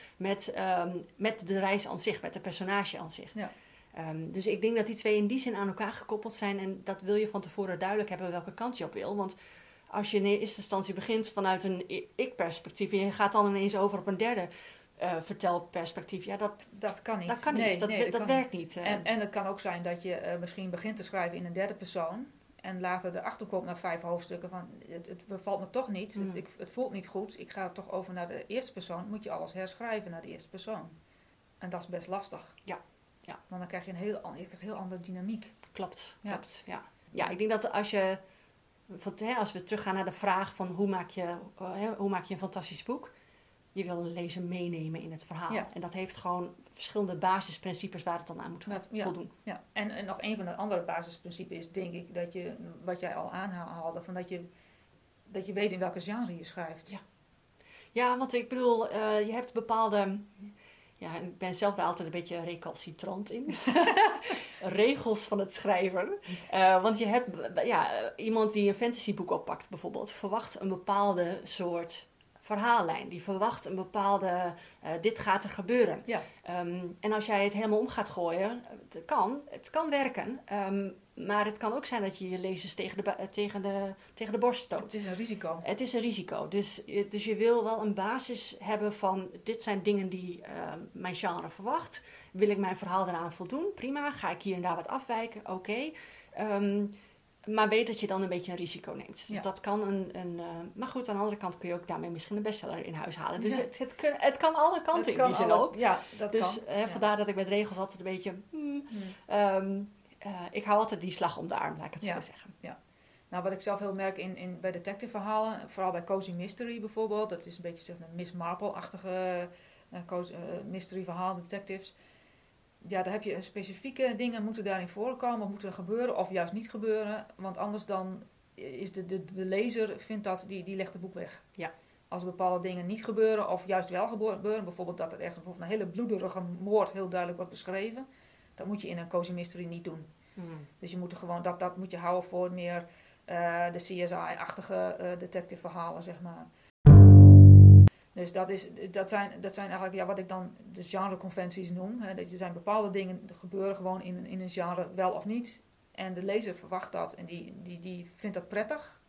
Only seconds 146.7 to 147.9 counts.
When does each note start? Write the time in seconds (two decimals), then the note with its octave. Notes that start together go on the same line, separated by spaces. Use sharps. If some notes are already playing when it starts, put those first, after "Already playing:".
146.86 G2 D3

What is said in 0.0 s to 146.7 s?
met, ehm, met de reis aan zich, met de personage aan zich. Ja. Ehm, dus ik denk dat die twee in die zin aan elkaar gekoppeld zijn. En dat wil je van tevoren duidelijk hebben welke kant je op wil. Want als je in eerste instantie begint vanuit een ik-perspectief en je gaat dan ineens over op een derde eh, vertelperspectief, ja, dat, dat kan niet. dat kan Nee, niet. Dat, nee, dat, werkt niet. eh. En, en het kan ook zijn dat je eh, misschien begint te schrijven in een derde persoon. En later erachter komt na vijf hoofdstukken van het, het bevalt me toch niet. Mm. Het, ik, het voelt niet goed. Ik ga toch over naar de eerste persoon. Moet je alles herschrijven naar de eerste persoon. En dat is best lastig. Ja, ja. Want dan krijg je een heel, je krijgt een heel andere dynamiek. Klopt, Ja. klopt. Ja. ja, ik denk dat als je, als we teruggaan naar de vraag van hoe maak je, eh, hoe maak je een fantastisch boek? Je wil een lezer meenemen in het verhaal. Ja. En dat heeft gewoon verschillende basisprincipes waar het dan aan moet ja. voldoen. Ja. En, en nog een van de andere basisprincipes is denk ik dat je, wat jij al aanhaalde, van dat je, dat je weet in welke genre je schrijft. Ja. Ja, want ik bedoel, eh, je hebt bepaalde. Ja, ik ben zelf daar altijd een beetje recalcitrant in. Regels van het schrijven. Eh, want je hebt ja, iemand die een fantasyboek oppakt, bijvoorbeeld, verwacht een bepaalde soort verhaallijn. Die verwacht een bepaalde. eh, dit gaat er gebeuren. Ja. Ehm, en als jij het helemaal om gaat gooien, het kan, het kan werken. Ehm, maar het kan ook zijn dat je je lezers tegen de, eh, tegen de, tegen de borst stoot. Het is een risico. Het is een risico. Dus, je- dus je wil wel een basis hebben van... dit zijn dingen die eh, mijn genre verwacht. Wil ik mijn verhaal eraan voldoen? Prima. Ga ik hier en daar wat afwijken? Oké. Ehm, maar weet dat je dan een beetje een risico neemt. Dus Ja. dat kan een... een eh, maar goed, aan de andere kant kun je ook daarmee misschien een bestseller in huis halen. Dus Ja. het, het, kun- het kan alle kanten Het in die zin alle-. Ja, dat Dus kan. eh, Ja. vandaar dat ik met regels altijd een beetje... hmm, Hmm. ehm, eh, ik hou altijd die slag om de arm, laat ik het Ja. zo zeggen. Nou, wat ik zelf heel merk in, in, bij detective verhalen, vooral bij Cozy Mystery bijvoorbeeld, dat is een beetje zeg maar, Miss Marple-achtige eh, cozy- eh, mystery verhaal, detectives. Ja, daar heb je specifieke dingen moeten daarin voorkomen, moeten gebeuren of juist niet gebeuren, want anders dan is de, de, de lezer vindt dat, die, die legt het boek weg. Ja. Als er bepaalde dingen niet gebeuren of juist wel gebeuren, bijvoorbeeld dat er echt bijvoorbeeld een hele bloederige moord heel duidelijk wordt beschreven, dat moet je in een Cozy Mystery niet doen. Hmm. Dus je moet er gewoon, dat, dat moet je houden voor meer eh, de CSI-achtige eh, detective verhalen, zeg maar.